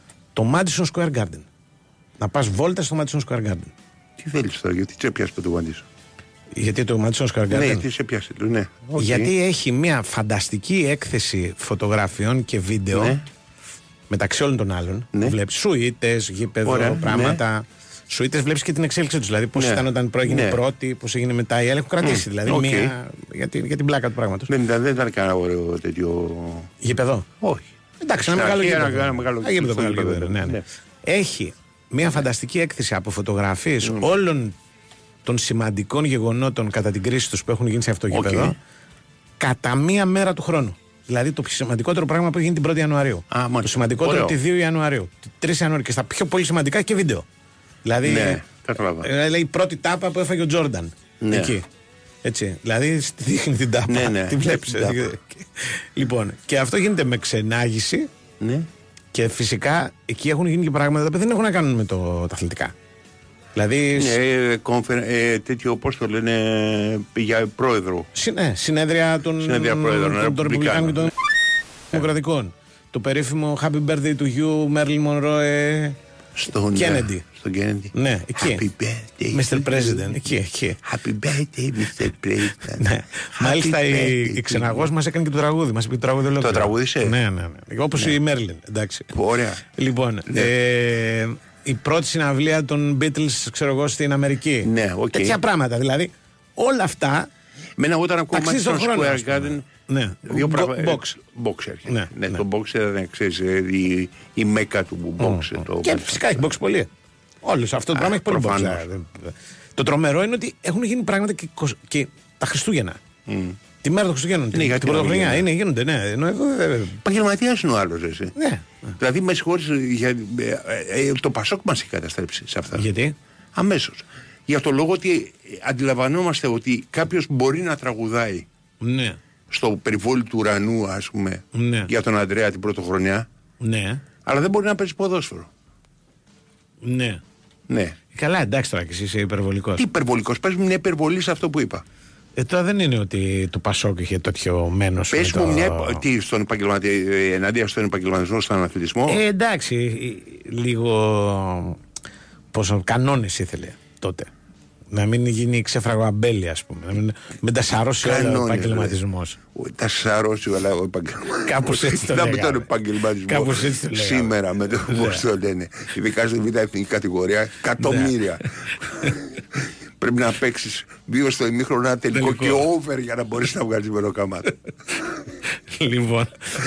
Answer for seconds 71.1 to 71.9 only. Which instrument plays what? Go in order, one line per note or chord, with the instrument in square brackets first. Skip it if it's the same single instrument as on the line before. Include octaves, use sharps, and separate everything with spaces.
[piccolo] C6
D6
A6
A#6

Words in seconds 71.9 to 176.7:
Δημοκρατικών. Το περίφημο Happy Birthday to you, Μέρλιν Μονρόε. Στον Kennedy. ε, Στον Kennedy. Ναι, εκεί. Happy birthday. Mr. President, εκεί, εκεί. Happy birthday, Mr. President. Ναι. Happy Μάλιστα η, birthday η to ξεναγός μας έκανε και το τραγούδι. Μας είπε το τραγούδι ολόκληρο. τραγούδισε; Ναι, ναι, ναι. Όπως η Μέρλιν. Εντάξει. you. Ωραία. Λοιπόν, Ναι. ε, η πρώτη συναυλία των Beatles, ξέρω εγώ, στην Αμερική. Ναι, οκ. Τέτοια πράγματα. Δηλαδή, όλα αυτά. Μένα όταν ακούω Αξίζει Madison τον χρόνο, Square ας πούμε. Garden. Ναι. Δύο Bo- πράγματα. box. Box έρχεται. Ναι, Ναι, ναι. το box δεν ξέρεις, η, η μέκα του box. το Και Madison. φυσικά έχει box πολύ. Όλο αυτό το πράγμα έχει πολύ box. προφανώς. δηλαδή. Το τρομερό είναι ότι έχουν γίνει πράγματα και, κοσ- και τα Χριστούγεννα. Τη μέρα των Χριστουγέννων. Ναι, την, γιατί την να μην πρωτοχρονιά. γίνονται. Είναι, γίνονται, ναι. Ενώ εδώ δεν. Επαγγελματίας είναι ο άλλος, εσύ. Ναι. Δηλαδή, με συγχωρείς, για, ε, ε, το Πασόκ μας έχει καταστρέψει σε αυτά. Γιατί; Αμέσως. Για το λόγο ότι αντιλαμβανόμαστε ότι κάποιος μπορεί να τραγουδάει Ναι. στο περιβόλι του ουρανού, ας πούμε, Ναι. για τον Αντρέα την πρωτοχρονιά, Ναι. αλλά δεν μπορεί να παίζει ποδόσφαιρο. Ναι. Ναι. Καλά, εντάξει τώρα και εσύ είσαι υπερβολικός. Τι υπερβολικός, πες μου μια υπερβολή σε αυτό που είπα. Ε, τώρα δεν είναι ότι το Πασόκ είχε τέτοιο μένος. Πες μου μια. Τι, στον επαγγελματι... ε, εναντίον στον επαγγελματισμό, στον αθλητισμό; Ε, εντάξει, ε, λίγο. Πόσο κανόνες ήθελε τότε. Να μην γίνει ξέφραγο αμπέλι, ας πούμε. Να μην, μην τα σαρώσει όλο ο Κανόνες, επαγγελματισμός. Ο- Τα σαρώσει όλα ο επαγγελματισμός. Κάπως έτσι το Να με λέγαμε. τον επαγγελματισμό. Κάπως έτσι το λέγαμε. Σήμερα με το Ναι. πώς το λένε. Ειδικά στη β' εθνική κατηγορία, εκατομμύρια. Πρέπει να παίξεις δύο στο ημίχρονο ένα τελικό Τελικό. και over για να μπορείς να βγάλεις μεροκαμάτι. λοιπόν.